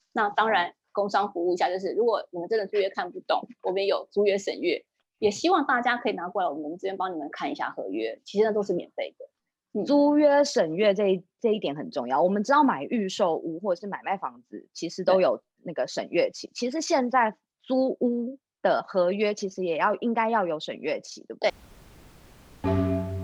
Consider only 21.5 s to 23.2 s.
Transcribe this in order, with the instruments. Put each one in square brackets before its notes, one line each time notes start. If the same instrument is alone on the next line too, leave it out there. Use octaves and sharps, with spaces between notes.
[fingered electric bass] F#2 [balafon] C#4 G4 E5